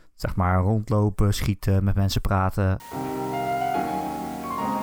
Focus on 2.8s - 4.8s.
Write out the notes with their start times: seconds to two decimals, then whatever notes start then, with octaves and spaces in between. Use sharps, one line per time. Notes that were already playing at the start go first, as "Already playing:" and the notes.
Already playing: A#5
2.91 C2 C3 D#3
3.33 F5
3.47 F5
3.61 F#5
3.74 D#2 D#3 F#3 C#4 G#5
4.44 C#6
4.50 C6
4.58 C#2 C#3 G#3 C4 A#5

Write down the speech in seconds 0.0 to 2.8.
zeg maar, rondlopen, schieten, met mensen praten?